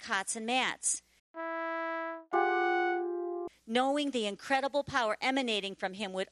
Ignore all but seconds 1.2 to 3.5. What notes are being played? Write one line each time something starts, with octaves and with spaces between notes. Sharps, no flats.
E4
F4 G4 G#4 F#5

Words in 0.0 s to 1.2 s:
cots and mats,